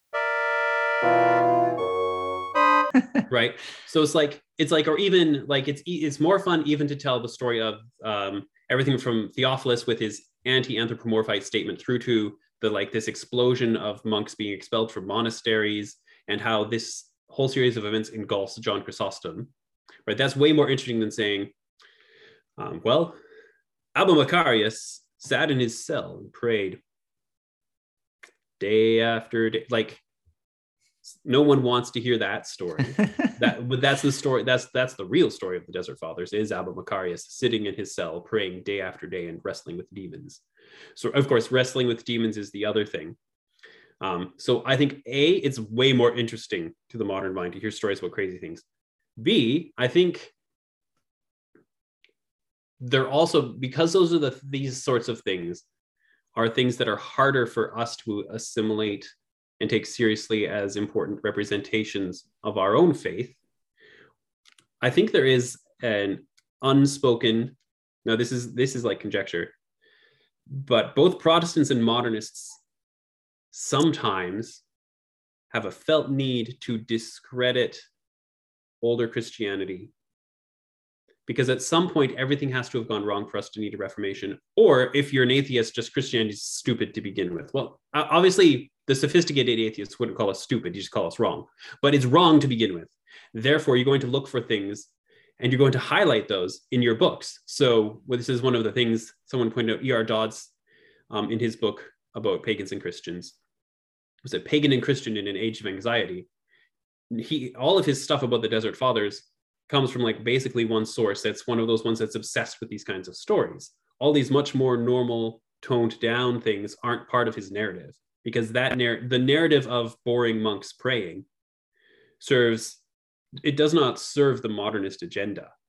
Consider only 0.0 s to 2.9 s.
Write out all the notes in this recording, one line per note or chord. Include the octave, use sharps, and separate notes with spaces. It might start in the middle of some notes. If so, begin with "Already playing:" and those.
A#4 D5 E5
B2 E3 F4
F#2 C#6
D4 C5 B5 D#6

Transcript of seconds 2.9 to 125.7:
right. So it's like it's like or even like it's it's more fun even to tell the story of um, everything from Theophilus with his anti-anthropomorphite statement through to the like this explosion of monks being expelled from monasteries and how this whole series of events engulfs John Chrysostom, right? That's way more interesting than saying, um, well, Abba Macarius sat in his cell and prayed day after day. Like, no one wants to hear that story. that, but that's the story. That's that's the real story of the Desert Fathers. Is Abba Macarius sitting in his cell praying day after day and wrestling with demons. So of course, wrestling with demons is the other thing. Um, so I think a it's way more interesting to the modern mind to hear stories about crazy things. B I think they're also because those are the these sorts of things are things that are harder for us to assimilate and take seriously as important representations of our own faith. I think there is an unspoken now this is this is like conjecture but both Protestants and modernists sometimes have a felt need to discredit older Christianity. Because at some point, everything has to have gone wrong for us to need a reformation. Or if you're an atheist, just Christianity is stupid to begin with. Well, obviously, the sophisticated atheists wouldn't call us stupid, you just call us wrong. But it's wrong to begin with. Therefore, you're going to look for things and you're going to highlight those in your books. So, well, this is one of the things someone pointed out, E.R. Dodds um, in his book about pagans and Christians was a pagan and Christian in an age of anxiety. He all of his stuff about the Desert Fathers comes from like basically one source. That's one of those ones that's obsessed with these kinds of stories. All these much more normal, toned down things aren't part of his narrative because that narr- the narrative of boring monks praying serves it does not serve the modernist agenda,